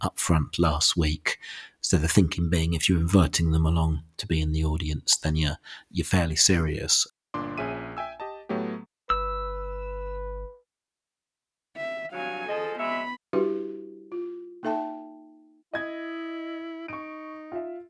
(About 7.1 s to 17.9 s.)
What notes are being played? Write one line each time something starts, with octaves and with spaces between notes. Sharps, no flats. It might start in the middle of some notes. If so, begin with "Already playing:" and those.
G1 A#2 D4 C6 D6
A#1 C#4 G#4 E5 D#7
E5 G5 G#5 E6
G4 D#5 A5
A2 F#3 A3 B3 G4
G1 B4 E6
E5
G2 F#3 F5 G#5
F3 G#4 A4 D#5
F#3 G#3 B3 E5 B5
G3 D4 E4 F#4 G4 B4
F4
A#3 D#4 A4 E5 G5 A5
E4 D#5 G#6
D#4 C#6 D7
F4 E5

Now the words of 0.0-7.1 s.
upfront last week. So the thinking being, if you're inviting them along to be in the audience, then you're you're fairly serious.